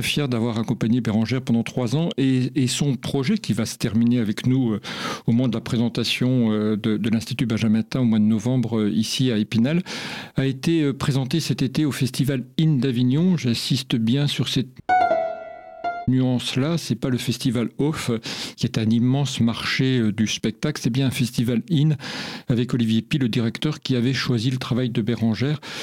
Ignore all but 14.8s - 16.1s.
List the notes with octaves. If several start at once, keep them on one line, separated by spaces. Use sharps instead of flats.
F#5
F5
E5
F5